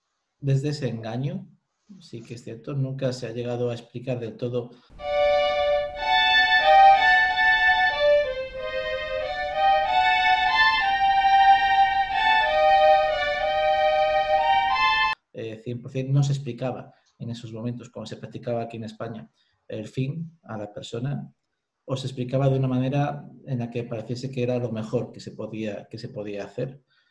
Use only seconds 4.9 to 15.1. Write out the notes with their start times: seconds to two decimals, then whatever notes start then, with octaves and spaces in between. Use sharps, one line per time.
5.03 D5 F#5
5.99 F#5 A5
6.64 D#5 G5
6.96 F#5 A5
7.28 F#5 A5
7.93 D5
8.26 C5
8.58 C5 D#5
9.23 D5 F#5
9.55 D#5 G5
9.87 F#5 A5
10.52 A5 C6
10.84 G5 A#5
12.13 F#5 A5
12.46 D#5 G5
13.10 D5 F#5
13.42 D#5 G5
14.40 G5 A#5
14.72 A5 C6